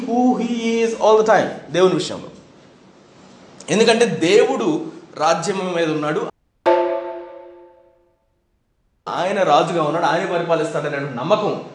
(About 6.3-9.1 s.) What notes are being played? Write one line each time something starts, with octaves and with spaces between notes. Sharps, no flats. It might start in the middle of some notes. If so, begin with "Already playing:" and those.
F4 C5 C#5 E5 A5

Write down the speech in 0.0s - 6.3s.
who he is all the time దేవుని విషయంలో. ఎందుకంటే దేవుడు రాజ్యం మీద ఉన్నాడు